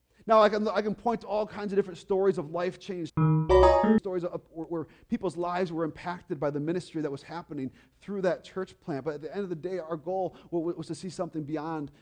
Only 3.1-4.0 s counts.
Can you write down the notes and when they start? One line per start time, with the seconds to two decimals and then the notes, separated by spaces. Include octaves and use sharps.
3.17 D#3
3.49 C2 F#4 C#5 D5 A#5 B5
3.63 F4 C#5 D#5 G#5 A#5 D#6
3.83 G#3 A3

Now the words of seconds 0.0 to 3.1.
Now, I can, I can point to all kinds of different stories of life change,